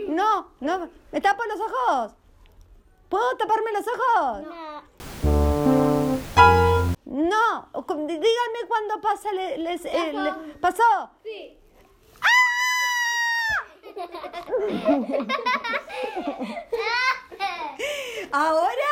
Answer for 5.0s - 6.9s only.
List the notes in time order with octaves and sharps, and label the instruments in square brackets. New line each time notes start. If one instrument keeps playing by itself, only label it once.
[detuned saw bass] D2 [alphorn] D3
[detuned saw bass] C4
[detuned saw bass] F2 [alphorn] A#4 [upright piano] G#5 B5 F6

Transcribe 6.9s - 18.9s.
No, díganme cuándo pasa, le- les- eh, le- pasó. Sí. Ahora